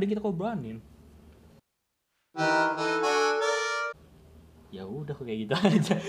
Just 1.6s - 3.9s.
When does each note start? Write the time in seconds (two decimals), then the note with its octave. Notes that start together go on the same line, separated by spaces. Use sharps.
2.37 D#3 E3 G4
2.76 E3 D#4 A4
3.02 D4 F#4 G#5
3.40 A#4 D5